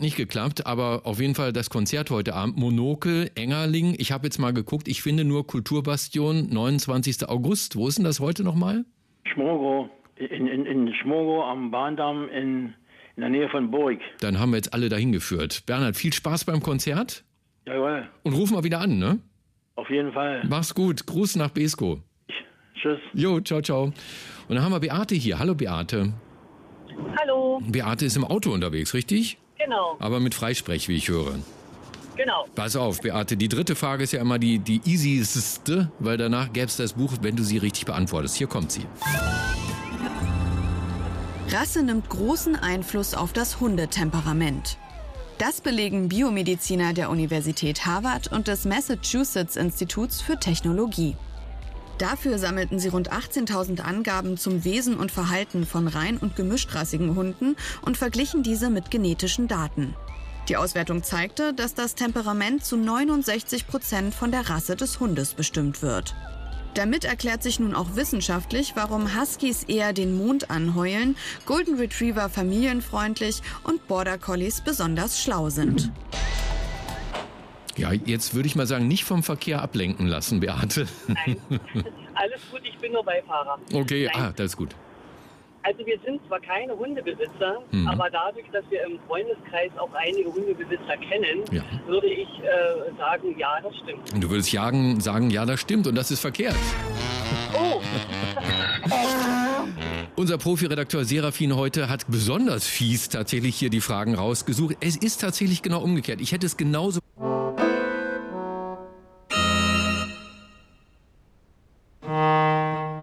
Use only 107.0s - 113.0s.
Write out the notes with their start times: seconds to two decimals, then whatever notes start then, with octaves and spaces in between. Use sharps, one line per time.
107.19 C3 A3
107.58 A3 B3 E4 B4 C5
108.29 F#3
109.30 F2 G#3 D#5 E6 F6
112.07 D#3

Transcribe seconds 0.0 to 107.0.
nicht geklappt, aber auf jeden Fall das Konzert heute Abend. Monokel, Engerling. Ich habe jetzt mal geguckt, ich finde nur Kulturbastion, 29. August. Wo ist denn das heute nochmal? Schmogo. In, in, in Schmogo am Bahndamm in, in der Nähe von Burg. Dann haben wir jetzt alle dahin geführt. Bernhard, viel Spaß beim Konzert. Jawohl. Und ruf mal wieder an, ne? Auf jeden Fall. Mach's gut. Gruß nach Besko. Tschüss. Jo, ciao, ciao. Und dann haben wir Beate hier. Hallo, Beate. Hallo. Beate ist im Auto unterwegs, richtig? Genau. Aber mit Freisprech, wie ich höre. Genau. Pass auf, Beate, die dritte Frage ist ja immer die, die easieste, weil danach gäbe es das Buch, wenn du sie richtig beantwortest. Hier kommt sie. Rasse nimmt großen Einfluss auf das Hundetemperament. Das belegen Biomediziner der Universität Harvard und des Massachusetts Instituts für Technologie. Dafür sammelten sie rund 18.000 Angaben zum Wesen und Verhalten von rein- und gemischtrassigen Hunden und verglichen diese mit genetischen Daten. Die Auswertung zeigte, dass das Temperament zu 69 Prozent von der Rasse des Hundes bestimmt wird. Damit erklärt sich nun auch wissenschaftlich, warum Huskies eher den Mond anheulen, Golden Retriever familienfreundlich und Border Collies besonders schlau sind. Ja, jetzt würde ich mal sagen, nicht vom Verkehr ablenken lassen, Beate. Nein, alles gut, ich bin nur Beifahrer. Okay, Nein. ah, das ist gut. Also wir sind zwar keine Hundebesitzer, mhm. aber dadurch, dass wir im Freundeskreis auch einige Hundebesitzer kennen, ja. würde ich äh, sagen, ja, das stimmt. Und du würdest jagen, sagen, ja, das stimmt und das ist verkehrt. Oh! Unser Profiredakteur Serafin heute hat besonders fies tatsächlich hier die Fragen rausgesucht. Es ist tatsächlich genau umgekehrt. Ich hätte es genauso